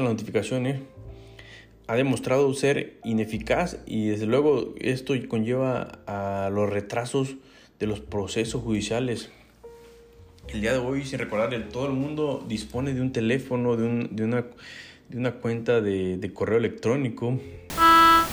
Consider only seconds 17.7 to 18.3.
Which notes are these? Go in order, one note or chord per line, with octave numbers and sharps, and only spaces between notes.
E4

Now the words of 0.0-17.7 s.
las notificaciones ha demostrado ser ineficaz y desde luego esto conlleva a los retrasos de los procesos judiciales. El día de hoy, sin recordar, todo el mundo dispone de un teléfono, de, una, de una, cuenta de, de correo electrónico.